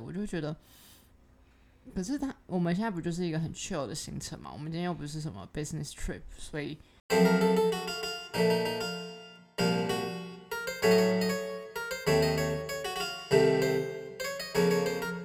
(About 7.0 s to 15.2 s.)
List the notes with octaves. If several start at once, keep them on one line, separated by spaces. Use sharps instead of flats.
F#2 F3 A3 C4 C5
A#4
A4
A4
F#4
F4
F4
A#2 F3 A3 D#4
D#4
D#4
F4
C2 A#2 F3 F4
F#4
A#4
C5
A2 F#3 A3 C#4 C#5
D#5
C#5
D#5
C#5
A#4
C5
D#2 D#3 A3 C4 C#5
D#5
C#5
C#5
F#4
F#4
F4
C2 C3 D#3 A3
C5
C5
C#5
D#5
F2 C#3 F3 A#3 C#5
C#5
C5
A#4